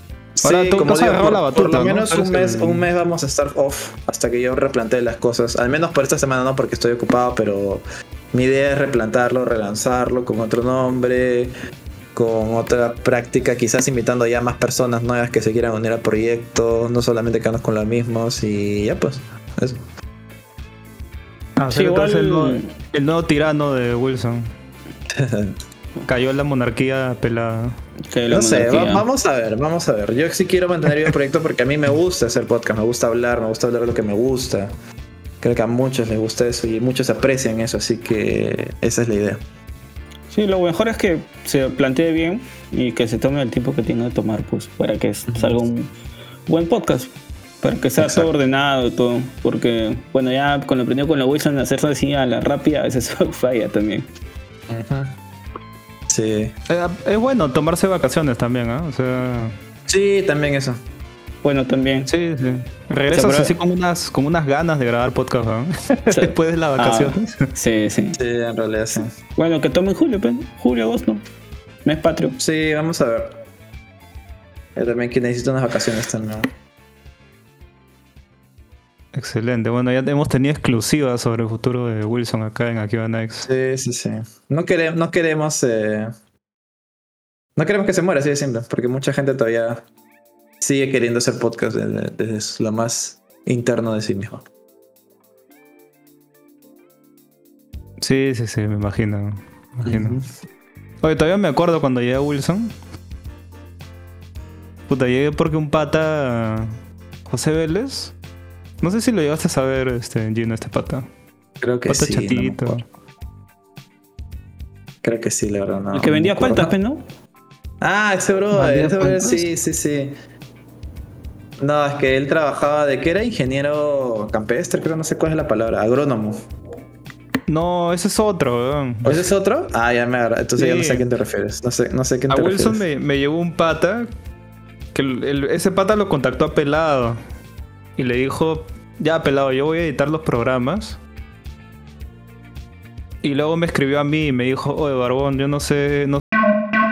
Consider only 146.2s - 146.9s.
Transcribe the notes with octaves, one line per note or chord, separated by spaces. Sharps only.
A3
G#3
A3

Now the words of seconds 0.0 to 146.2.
Ahora tú- tú por, la por batuta, lo ¿no? menos un mes, un mes vamos a estar off hasta que yo replantee las cosas. Al menos por esta semana no, porque estoy ocupado, pero mi idea es replantarlo, relanzarlo con otro nombre, con otra práctica, quizás invitando ya más personas nuevas que se quieran unir al proyecto, no solamente quedarnos con los mismos y ya pues. Eso. Ah, Sí, que tú eres el, igual- nuevo, el nuevo tirano de Wilson. cayó la monarquía pelada. No sé, va- vamos a ver, vamos a ver. Yo sí quiero mantener el proyecto porque a mí me gusta hacer podcast, me gusta hablar, me gusta hablar de lo que me gusta. Creo que a muchos les gusta eso y muchos aprecian eso, así que esa es la idea. Sí, lo mejor es que se plantee bien y que se tome el tiempo que tiene de tomar, pues, para que salga un buen podcast. Para que sea Exacto. todo ordenado y todo. Porque, bueno, ya con lo aprendido con la Wilson, hacerse así a la rápida, a veces falla también. Sí. Eh, Es bueno tomarse vacaciones también, ¿ah? O sea, Sí, también eso. Bueno, también. sí, sí. Regresas así con unas, con unas ganas de grabar podcast, ¿ah? Después de las vacaciones. Ah, sí, sí. Sí, en realidad sí. Bueno, que tomen julio, pues. Julio, agosto. Mes patrio. Sí, vamos a ver. Yo también que necesito unas vacaciones también. Excelente. Bueno, ya hemos tenido exclusivas sobre el futuro de Wilson acá en Akiva Next. Sí, sí, sí. No, quere- no queremos. eh, No queremos que se muera, así de simple. Porque mucha gente todavía sigue queriendo hacer podcast desde, desde lo más interno de sí mismo. Sí, sí, sí, me imagino. me imagino. Oye, todavía me acuerdo cuando llegué a Wilson. Puta, llegué porque un pata. José Vélez. No sé si lo llegaste a saber, este, Gino, este pata. Creo que Pata sí. chatito. Creo que sí, la verdad. No, el que vendía paltas, ¿no? Ah, ese bro, ¿Vendía ese bro, sí, sí, sí. No, es que él trabajaba de que era ingeniero campestre, creo, no sé cuál es la palabra, agrónomo. No, ese es otro, weón. ¿O ese es otro? Ah, ya me agarra. Entonces ya no Sí. sé a quién te refieres. No sé, no sé a quién A te Wilson refieres. me, me llevó un pata. Que el- el- ese pata lo contactó a Pelado. Y le dijo: Ya, Pelado, yo voy a editar los programas. Y luego me escribió a mí y me dijo: Oye, Barbón, yo no sé, no